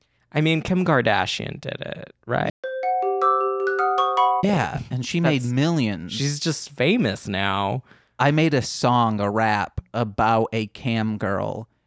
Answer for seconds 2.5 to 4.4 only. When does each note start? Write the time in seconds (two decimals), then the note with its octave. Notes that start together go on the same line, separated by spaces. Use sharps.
2.64 C5
2.83 F#5
3.02 G4
3.22 C5 D6 E6
3.41 G4
3.60 G4
3.67 F#6
3.79 F#5 D#6 F6
3.98 C5 C#6 D#6
4.17 F#5 B5 C#6